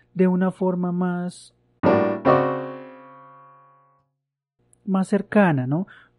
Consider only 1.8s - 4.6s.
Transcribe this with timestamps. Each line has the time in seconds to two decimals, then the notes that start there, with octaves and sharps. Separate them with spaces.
1.83 A2 G3 A#3 D4 F#4
2.25 C#3 C4 F#4 D5 D#5 C#6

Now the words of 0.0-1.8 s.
de una forma más